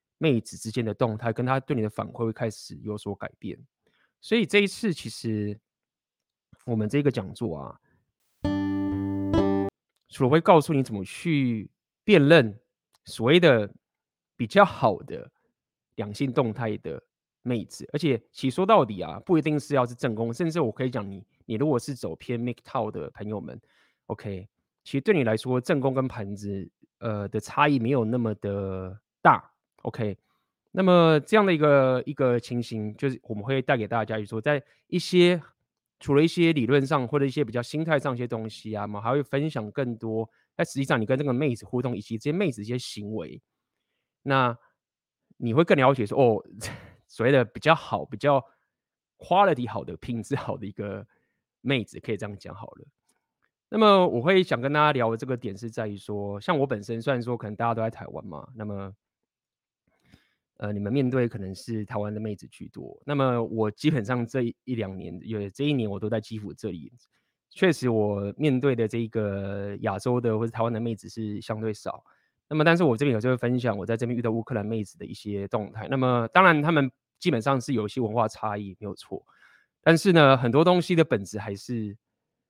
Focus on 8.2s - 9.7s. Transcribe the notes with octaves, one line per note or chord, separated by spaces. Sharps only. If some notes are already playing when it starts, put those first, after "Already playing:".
G2 D4
G2
E4
G3 D4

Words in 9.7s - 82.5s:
除了会告诉你怎么去辨认所谓的。比较好的两性动态的 妹子，而且其实说到底啊，不一定是要是正宫，甚至我可以讲你，你如果是走偏 MGTOW 的朋友们，OK，其实对你来说，正宫跟盘子呃的差异没有那么的大，OK，那么这样的一个一个情形，就是我们会带给大家，就是说在一些除了一些理论上或者一些比较心态上一些东西啊，我们还会分享更多，但实际上你跟这个妹子互动以及这些妹子一些行为。那你会更了解说哦，所谓的比较好、比较 quality 好的、品质好的一个 妹子，可以这样讲好了。那么我会想跟大家聊的这个点是在于说，像我本身虽然说可能大家都在台湾嘛，那么呃，你们面对可能是台湾的妹子居多。那么我基本上这一两年，有这一年我都在基辅这里，确实我面对的这个亚洲的或者台湾的妹子是相对少。那么，但是我这边有机会分享我在这边遇到乌克兰妹子的一些动态。那么，当然他们基本上是有一些文化差异，没有错。但是呢，很多东西的本质还是